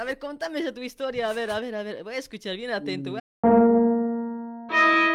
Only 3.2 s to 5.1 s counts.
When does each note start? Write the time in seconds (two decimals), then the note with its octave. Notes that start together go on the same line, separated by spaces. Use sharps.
3.44 A#3
4.71 E4 D#5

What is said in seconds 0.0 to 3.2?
ver, contame esa tu historia. A ver, a ver, a ver. Voy a escuchar bien atento. Voy